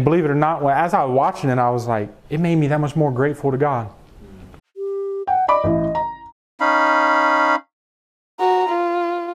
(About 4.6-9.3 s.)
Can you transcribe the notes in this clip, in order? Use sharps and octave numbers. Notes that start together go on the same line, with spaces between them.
G4
F#5 G5
D5 D#5 B5 D6
A1 E4
A#5
C#4 D#4 F5 B5
F#4 A#5
F4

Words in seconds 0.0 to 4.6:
believe it or not, as I was watching it, I was like, it made me that much more grateful to God.